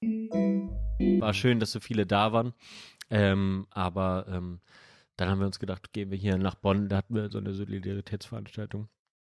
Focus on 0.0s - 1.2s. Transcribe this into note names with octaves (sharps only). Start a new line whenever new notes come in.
A3
F#3 G3 E4 B4 E5
G#1
F#3 G3 B3 D4 E4 F4